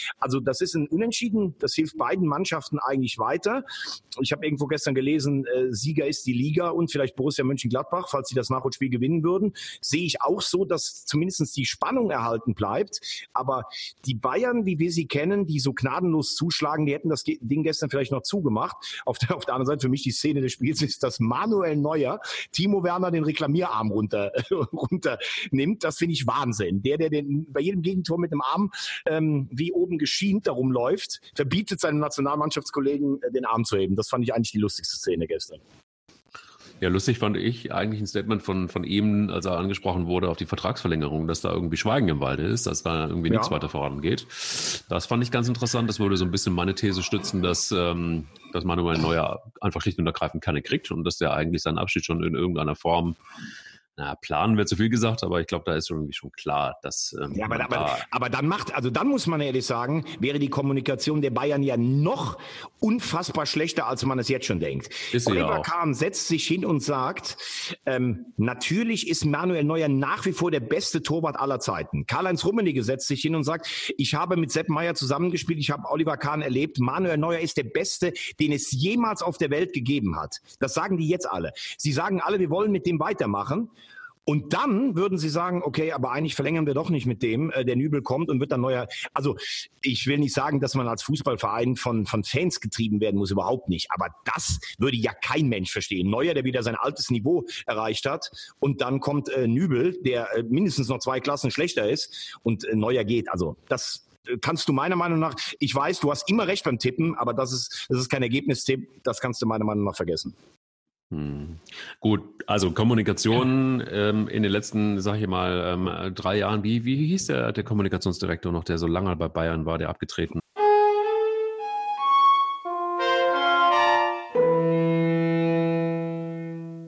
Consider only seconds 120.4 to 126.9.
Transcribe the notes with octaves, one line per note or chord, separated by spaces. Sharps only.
G#4
A4
G#5
C#6
F4
A#4 C5
C#4 F5 C6
D5 A5 A#5
E3 B4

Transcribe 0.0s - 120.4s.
Also das ist ein Unentschieden, das hilft beiden Mannschaften eigentlich weiter. Ich habe irgendwo gestern gelesen, äh, Sieger ist die Liga und vielleicht Borussia Mönchengladbach, falls sie das Nachholspiel gewinnen würden. Sehe ich auch so, dass zumindest die Spannung erhalten bleibt. Aber die Bayern, wie wir sie kennen, die so gnadenlos zuschlagen, die hätten das Ding gestern vielleicht noch zugemacht. Auf der, auf der anderen Seite für mich die Szene des Spiels ist, dass Manuel Neuer Timo Werner den Reklamierarm runter, runter nimmt. Das finde ich Wahnsinn. Der, der den, bei jedem Gegentor mit dem Arm ähm, wie oben geschient darum läuft, verbietet seinem Nationalmannschaftskollegen äh, den Arm zu heben. Das fand ich eigentlich die lustigste Szene gestern. Ja, lustig fand ich eigentlich ein Statement von, von ihm, als er angesprochen wurde auf die Vertragsverlängerung, dass da irgendwie Schweigen im Walde ist, dass da irgendwie ja. nichts weiter vorangeht. Das fand ich ganz interessant. Das würde so ein bisschen meine These stützen, dass, ähm, dass Manuel Neuer einfach schlicht und ergreifend keine kriegt und dass der eigentlich seinen Abschied schon in irgendeiner Form na, planen wäre zu viel gesagt, aber ich glaube, da ist irgendwie schon klar, dass. Ähm, ja, aber, aber, aber dann macht, also dann muss man ehrlich sagen, wäre die Kommunikation der Bayern ja noch unfassbar schlechter, als man es jetzt schon denkt. Ist Oliver Kahn setzt sich hin und sagt, ähm, natürlich ist Manuel Neuer nach wie vor der beste Torwart aller Zeiten. Karl-Heinz Rummenigge setzt sich hin und sagt, ich habe mit Sepp Meyer zusammengespielt, ich habe Oliver Kahn erlebt, Manuel Neuer ist der Beste, den es jemals auf der Welt gegeben hat. Das sagen die jetzt alle. Sie sagen alle, wir wollen mit dem weitermachen. Und dann würden sie sagen, okay, aber eigentlich verlängern wir doch nicht mit dem. Äh, der Nübel kommt und wird dann neuer. Also ich will nicht sagen, dass man als Fußballverein von, von Fans getrieben werden muss, überhaupt nicht. Aber das würde ja kein Mensch verstehen. Neuer, der wieder sein altes Niveau erreicht hat. Und dann kommt äh, Nübel, der äh, mindestens noch zwei Klassen schlechter ist. Und äh, Neuer geht. Also das äh, kannst du meiner Meinung nach, ich weiß, du hast immer recht beim Tippen, aber das ist, das ist kein Ergebnistipp, das kannst du meiner Meinung nach vergessen. Hm. Gut, also Kommunikation ähm, in den letzten, sag ich mal, ähm, drei Jahren. Wie, wie hieß der, der Kommunikationsdirektor noch, der so lange bei Bayern war, der abgetreten